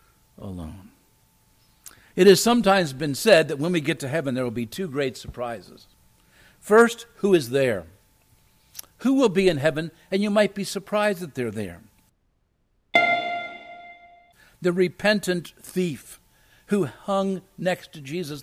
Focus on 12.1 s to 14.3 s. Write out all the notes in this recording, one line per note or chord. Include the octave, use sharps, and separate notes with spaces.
F5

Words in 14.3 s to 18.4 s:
The repentant thief who hung next to Jesus.